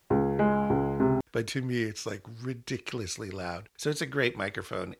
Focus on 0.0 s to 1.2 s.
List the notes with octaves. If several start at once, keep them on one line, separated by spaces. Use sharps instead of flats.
C#2
G#3
C#2
C3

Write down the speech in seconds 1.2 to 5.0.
But to me, it's like ridiculously loud. So it's a great microphone.